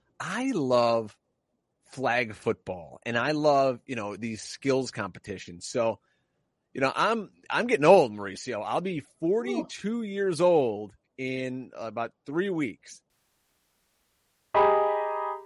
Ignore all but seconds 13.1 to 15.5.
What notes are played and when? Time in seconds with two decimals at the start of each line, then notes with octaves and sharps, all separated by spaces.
14.54 G4 G#4 D#5 A#5 B5